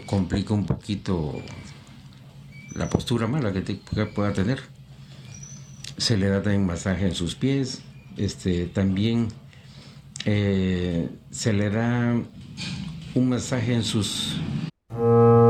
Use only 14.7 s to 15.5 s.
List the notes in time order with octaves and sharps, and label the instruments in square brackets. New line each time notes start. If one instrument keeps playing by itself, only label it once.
[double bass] A#2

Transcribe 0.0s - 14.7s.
complica un poquito la postura mala que, pueda tener. Se le da también masaje en sus pies. Este, también eh, se le da un masaje en sus